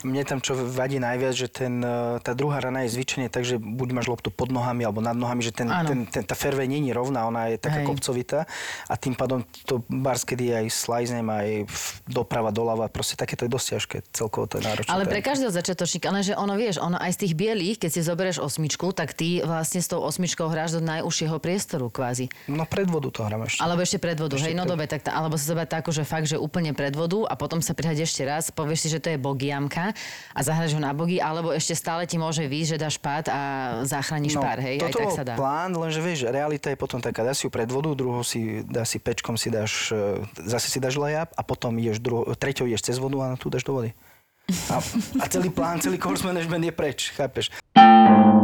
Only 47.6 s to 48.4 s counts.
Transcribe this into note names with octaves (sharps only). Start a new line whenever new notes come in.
A3 G5
G#2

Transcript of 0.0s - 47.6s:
Mne tam čo vadí najviac, že ten, e, tá druhá rana je zvyčajne tak, že buď máš loptu pod nohami alebo nad nohami, že ten, Áno. ten, ten, tá fairway je rovná, ona je taká Hej. kopcovitá a tým pádom to bars, kedy aj slajznem, aj doprava, doľava, proste takéto je dosť ťažké, celkovo to je náročné. Ale pre každého začiatočníka, ale že ono vieš, ono aj z tých bielých, keď si zoberieš osmičku, tak ty vlastne s tou osmičkou hráš do najúžšieho priestoru kvázi. No pred vodu to hrám ešte. Alebo ešte pred vodu, Ešte hej, no pred- dobre, tak tá, alebo sa zobrať tak, že fakt, že úplne pred vodu a potom sa prihať ešte raz, povieš si, že to je bogiamka a zahraš ho na bogy, alebo ešte stále ti môže výjsť, že dáš pád a zachrániš pár, hej, aj No, tak sa dá. plán, lenže vieš, realita je potom taká, dá si ju pred vodu, druhou si, dá si pečkom si dáš, e, zase si dáš lejap a potom ideš druho, treťou ideš cez vodu a tu dáš do vody. A, a celý plán, celý course management je preč, chápeš?